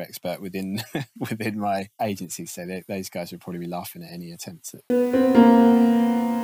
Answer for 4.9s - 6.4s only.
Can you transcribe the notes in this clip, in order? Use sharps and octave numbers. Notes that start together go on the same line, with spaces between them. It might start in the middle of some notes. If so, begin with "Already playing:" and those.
Already playing: B3
C4
A#3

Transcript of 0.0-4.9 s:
expert within within my agency, so they, those guys would probably be laughing at any attempt at